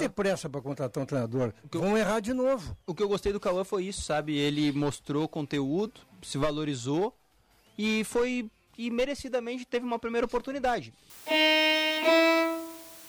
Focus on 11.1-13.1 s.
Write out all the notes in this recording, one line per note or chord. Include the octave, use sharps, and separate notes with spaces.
D#4
E4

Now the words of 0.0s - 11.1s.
ter pressa para contratar um treinador. Vão errar de novo. O que eu gostei do Cauã foi isso, sabe? Ele mostrou conteúdo, se valorizou e foi e merecidamente teve uma primeira oportunidade.